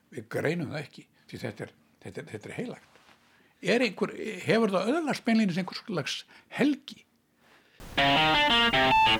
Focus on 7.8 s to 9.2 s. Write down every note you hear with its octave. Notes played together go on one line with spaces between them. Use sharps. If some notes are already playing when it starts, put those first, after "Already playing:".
C#3
D#3
D4
A#3
C3
A5
A2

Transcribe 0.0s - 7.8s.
við greinum það ekki, því þetta er, þetta er, þetta er heilagt. Er einhver, hefur það öðlar spennlínis einhvers slags helgi